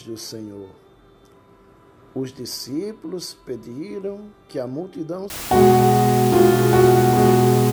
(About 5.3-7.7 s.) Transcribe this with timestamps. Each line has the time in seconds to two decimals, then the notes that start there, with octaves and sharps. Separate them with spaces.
5.51 B2 G#3 F#4
6.32 B2 G#3 F4
6.73 F#4
7.13 B2 G#3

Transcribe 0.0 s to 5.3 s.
do Senhor. Os discípulos pediram que a multidão